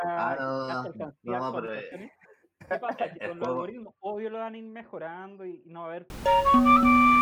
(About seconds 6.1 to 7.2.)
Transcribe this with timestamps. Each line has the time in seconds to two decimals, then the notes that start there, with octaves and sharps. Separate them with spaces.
6.25 C#5 A#5
6.45 C#6
6.54 B3
6.64 D6
6.76 E6
6.83 B3 D6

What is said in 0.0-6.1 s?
Ah, no, no, no, pero, eh. ¿Qué pasa? Que con los algoritmos, obvio, lo van a ir mejorando y, no va a haber